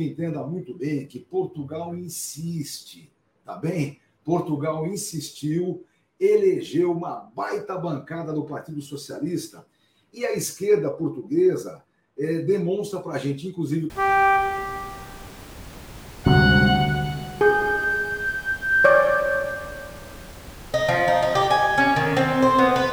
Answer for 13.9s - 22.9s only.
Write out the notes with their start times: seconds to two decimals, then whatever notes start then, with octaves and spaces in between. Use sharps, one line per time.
13.97 G4
16.26 D2 C3 G3 G#3 F#4 F#5
17.41 G#4 G6
18.84 C#5 D5
20.74 D#4
20.88 F3
21.08 D#4
21.22 D#4
21.35 G4
21.51 G#5
21.78 C#4
21.96 D#3
22.17 C4
22.42 C5
22.58 B3
22.76 B4